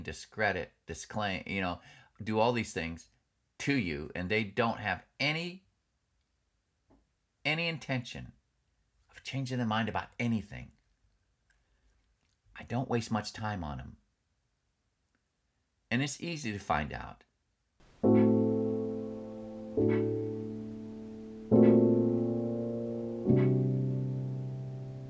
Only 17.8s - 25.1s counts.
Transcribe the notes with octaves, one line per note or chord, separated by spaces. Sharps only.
A2 A3 C4 F#4
A2 A3 D4 F#4
A#2 A3 C4 F#4
C3 G3 D4 F#4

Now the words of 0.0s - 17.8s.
discredit, disclaim, you know, do all these things to you, and they don't have any any intention of changing their mind about anything, I don't waste much time on them. And it's easy to find out